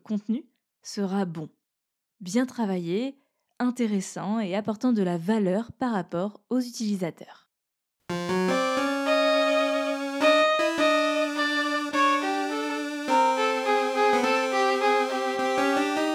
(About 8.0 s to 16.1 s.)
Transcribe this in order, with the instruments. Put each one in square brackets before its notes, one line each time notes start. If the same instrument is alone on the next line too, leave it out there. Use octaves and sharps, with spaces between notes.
[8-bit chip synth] F3
F#3
[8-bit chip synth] C4 [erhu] D5
[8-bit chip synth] C#4
[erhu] D#5
[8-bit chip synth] D4 [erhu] D#5
[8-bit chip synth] E4
[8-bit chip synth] D4 [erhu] D#5
[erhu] D5
[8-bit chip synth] D4 [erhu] C#5
[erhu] G4
A4
[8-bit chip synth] C4 [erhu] A#4
[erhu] A4
G#4
G#4
[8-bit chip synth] B3
[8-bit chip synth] C4 [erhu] A4
[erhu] G4
G#4
G4
[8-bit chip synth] C4
C#4
D4
D#4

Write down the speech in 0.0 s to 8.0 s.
contenu sera bon, bien travaillé, intéressant et apportant de la valeur par rapport aux utilisateurs.